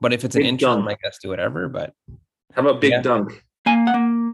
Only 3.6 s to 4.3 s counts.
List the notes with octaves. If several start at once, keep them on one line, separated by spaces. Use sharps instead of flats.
A#3 G#5
F#5
A#3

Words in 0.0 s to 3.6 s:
But if it's an Big interim, Dunk. I guess do whatever. But how about Big Yeah. Dunk?